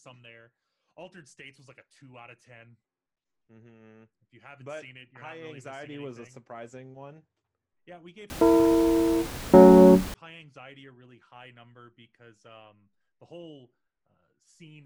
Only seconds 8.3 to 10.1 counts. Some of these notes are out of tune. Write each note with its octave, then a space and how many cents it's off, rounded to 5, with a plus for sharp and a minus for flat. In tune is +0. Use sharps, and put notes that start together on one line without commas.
E4 +10 A#4 -30
F#3 +0 A3 +0 C#4 +15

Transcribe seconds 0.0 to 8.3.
some there. Altered States was like a two out of ten. hmm If you haven't But seen it, you're high really anxiety was a surprising one. Yeah, we gave